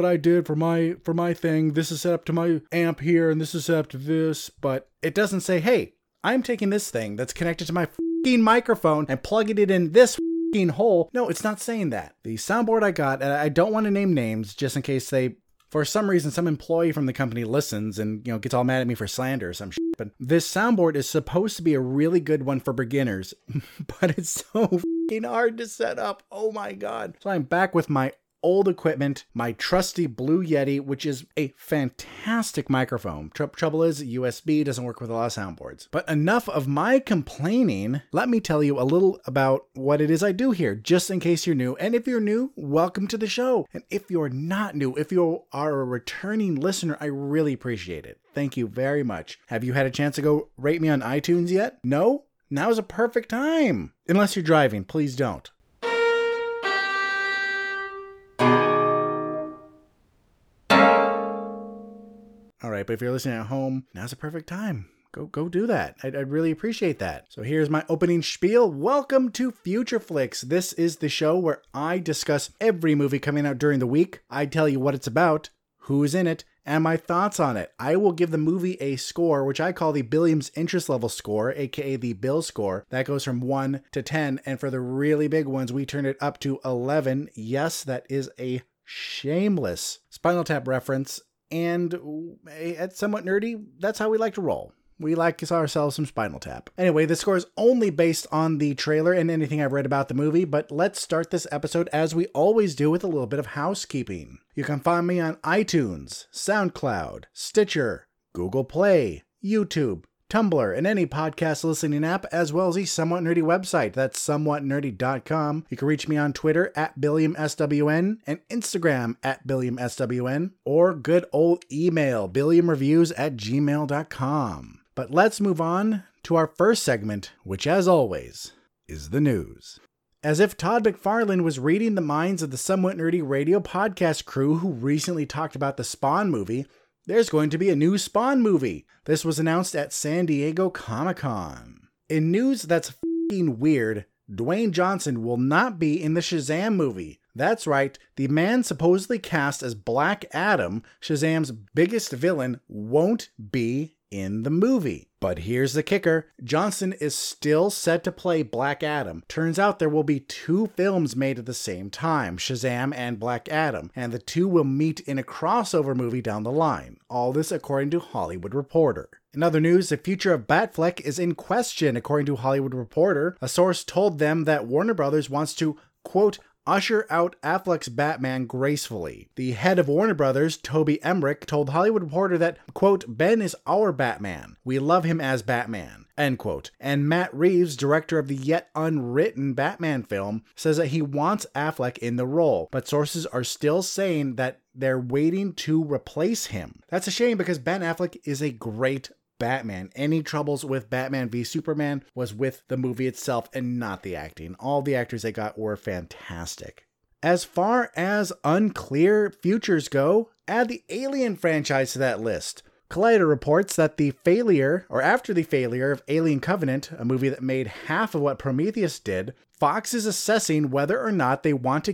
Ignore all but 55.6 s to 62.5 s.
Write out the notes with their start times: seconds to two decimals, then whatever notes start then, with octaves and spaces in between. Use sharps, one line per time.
55.83 A#4
56.63 G4
58.39 B2 D#3 D#4 G4 G#4
60.70 G#3 A#3 C#4 A4